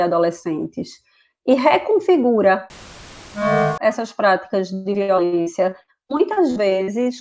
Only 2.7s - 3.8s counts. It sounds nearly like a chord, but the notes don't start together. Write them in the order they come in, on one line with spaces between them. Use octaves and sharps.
G#3 A3 D3 D#3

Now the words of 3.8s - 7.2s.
essas práticas de violência muitas vezes